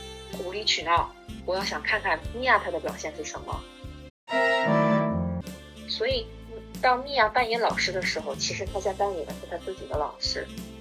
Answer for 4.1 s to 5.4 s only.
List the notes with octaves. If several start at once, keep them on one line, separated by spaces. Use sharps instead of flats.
C4 A#4 E5 A#5
D#3 F#3 A3 E4 D5
F2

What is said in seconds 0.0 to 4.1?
无理取闹。我要想看看米娅她的表现是什么。